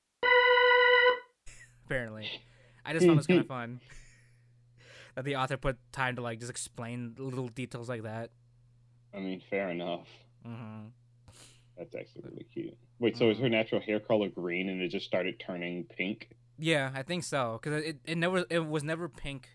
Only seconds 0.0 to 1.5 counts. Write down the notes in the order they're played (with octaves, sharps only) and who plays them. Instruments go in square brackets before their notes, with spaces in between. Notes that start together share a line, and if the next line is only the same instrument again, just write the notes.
[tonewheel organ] B4 B5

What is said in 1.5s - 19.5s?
Apparently, I just found this kind of fun that the author put time to like just explain little details like that. I mean, fair enough. hmm That's actually really cute. Wait, so is her natural hair color green and it just started turning pink? Yeah, I think so. Cause it, it never it was never pink.